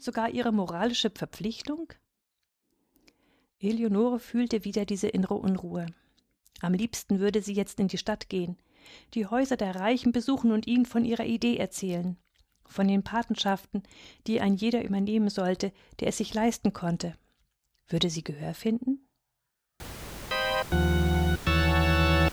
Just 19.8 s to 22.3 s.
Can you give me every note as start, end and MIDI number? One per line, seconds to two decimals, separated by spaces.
20.31 20.62 72
20.31 20.62 75
20.31 20.62 79
20.31 20.62 83
20.72 21.35 39
20.72 21.35 53
20.72 21.35 78
21.47 22.28 39
21.47 22.28 52
21.47 22.28 73
21.47 22.28 78
21.47 22.28 81
21.47 22.28 88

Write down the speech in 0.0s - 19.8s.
sogar ihre moralische Verpflichtung? Eleonore fühlte wieder diese innere Unruhe. Am liebsten würde sie jetzt in die Stadt gehen, die Häuser der Reichen besuchen und ihnen von ihrer Idee erzählen von den Patenschaften, die ein jeder übernehmen sollte, der es sich leisten konnte. Würde sie Gehör finden?